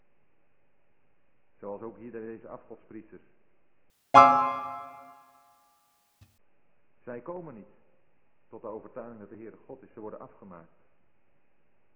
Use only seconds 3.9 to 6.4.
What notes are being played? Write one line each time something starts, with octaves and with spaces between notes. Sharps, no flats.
F5 G#5 C6 D6 E6